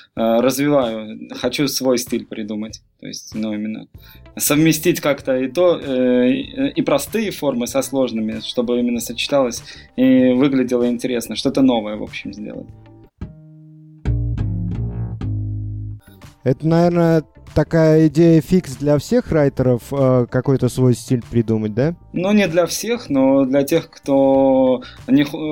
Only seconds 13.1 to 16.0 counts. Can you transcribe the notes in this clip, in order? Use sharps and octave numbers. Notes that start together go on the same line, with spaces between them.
D#3
A#1
G#1 F3
A#1 A2
G#1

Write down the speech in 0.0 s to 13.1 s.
э, развиваю, хочу свой стиль придумать. То есть, ну, именно совместить как-то и то, э, и простые формы со сложными, чтобы именно сочеталось и выглядело интересно, что-то новое, в общем, сделать.